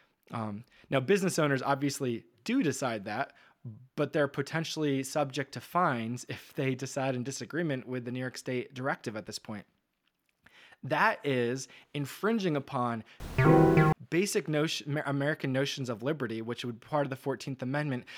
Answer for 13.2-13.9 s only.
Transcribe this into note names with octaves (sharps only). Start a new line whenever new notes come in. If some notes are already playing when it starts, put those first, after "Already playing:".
C3
D#3 E3 G3 C4 F#4 B4
D#3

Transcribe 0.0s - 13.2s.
Um, now, business owners obviously do decide that, but they're potentially subject to fines if they decide in disagreement with the New York State directive at this point. That is infringing upon